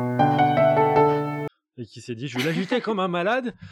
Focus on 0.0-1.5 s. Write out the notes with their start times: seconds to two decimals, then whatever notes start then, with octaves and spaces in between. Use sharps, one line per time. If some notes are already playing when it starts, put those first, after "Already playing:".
Already playing: B2
0.19 D3 G5
0.39 F#5
0.57 D3 E5
0.77 A4
0.96 D3 A4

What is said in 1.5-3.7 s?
et qui s'est dit je vais l'agiter comme un malade